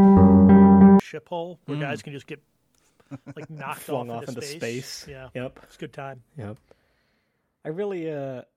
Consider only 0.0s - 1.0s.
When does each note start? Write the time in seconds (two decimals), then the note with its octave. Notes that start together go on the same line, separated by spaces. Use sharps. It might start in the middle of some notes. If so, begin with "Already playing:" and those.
Already playing: G3
0.17 F#2
0.49 G3
0.81 G3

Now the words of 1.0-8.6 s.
ship hull Mm. where guys can just get like knocked flung off, off into space. Yeah, Yep. it's a good time. Yep. I really uh